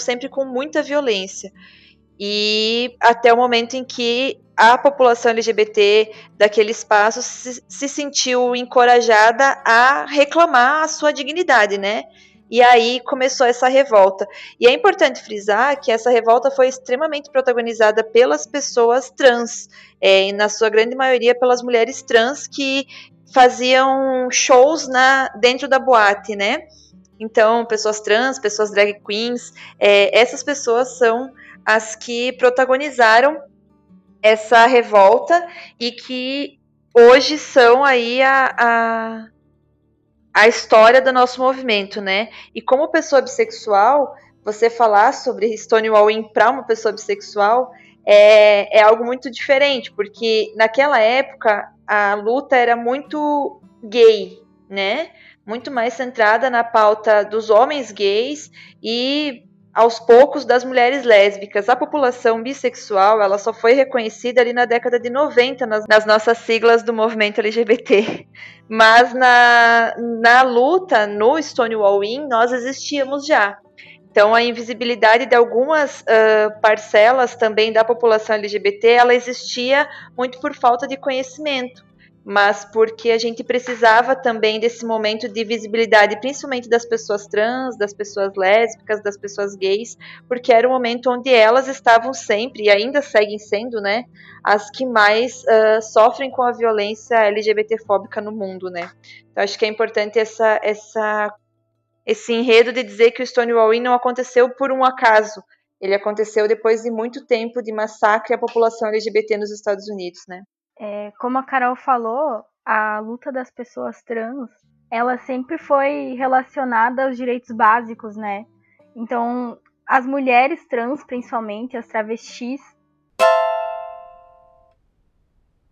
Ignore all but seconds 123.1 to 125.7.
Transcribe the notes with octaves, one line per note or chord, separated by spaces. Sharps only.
C5 E5 F5 A5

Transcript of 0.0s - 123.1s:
sempre com muita violência. E até o momento em que a população LGBT daquele espaço se, se sentiu encorajada a reclamar a sua dignidade, né? E aí começou essa revolta. E é importante frisar que essa revolta foi extremamente protagonizada pelas pessoas trans, é, na sua grande maioria pelas mulheres trans que faziam shows na dentro da boate, né? Então, pessoas trans, pessoas drag queens, é, essas pessoas são as que protagonizaram essa revolta e que hoje são aí a, a, a história do nosso movimento, né? E como pessoa bissexual, você falar sobre Stonewall para uma pessoa bissexual é, é algo muito diferente, porque naquela época a luta era muito gay, né? Muito mais centrada na pauta dos homens gays e aos poucos das mulheres lésbicas. A população bissexual, ela só foi reconhecida ali na década de 90 nas, nas nossas siglas do movimento LGBT. Mas na, na luta no Stonewall Inn, nós existíamos já. Então, a invisibilidade de algumas uh, parcelas também da população LGBT, ela existia muito por falta de conhecimento, mas porque a gente precisava também desse momento de visibilidade, principalmente das pessoas trans, das pessoas lésbicas, das pessoas gays, porque era o momento onde elas estavam sempre e ainda seguem sendo, né, as que mais uh, sofrem com a violência LGBTfóbica no mundo, né. Então, acho que é importante essa essa esse enredo de dizer que o Stonewall Inn não aconteceu por um acaso. Ele aconteceu depois de muito tempo de massacre à população LGBT nos Estados Unidos, né? É, como a Carol falou, a luta das pessoas trans, ela sempre foi relacionada aos direitos básicos, né? Então, as mulheres trans, principalmente as travestis,